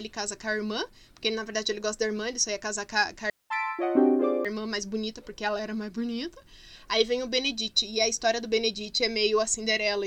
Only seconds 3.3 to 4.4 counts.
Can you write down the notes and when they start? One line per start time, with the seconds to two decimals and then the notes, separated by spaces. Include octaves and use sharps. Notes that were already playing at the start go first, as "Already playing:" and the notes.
3.50 A5 C6 E6 A6 B6 D7
3.79 F4 C#5 D#5 F#5
3.95 C4 D4 F#4 G4 C#5 G5
4.19 F4 G#4 C5 D5 D6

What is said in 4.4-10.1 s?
irmã mais bonita, porque ela era mais bonita. Aí vem o Benedict, e a história do Benedict é meio a Cinderela.